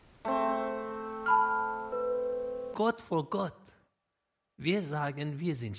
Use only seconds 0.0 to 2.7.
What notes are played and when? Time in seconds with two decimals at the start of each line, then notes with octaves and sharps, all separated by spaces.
0.25 A3 C4
1.26 A5 B5 F6
1.92 B4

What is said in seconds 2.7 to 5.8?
Gott vor Gott. Wir sagen, wir sind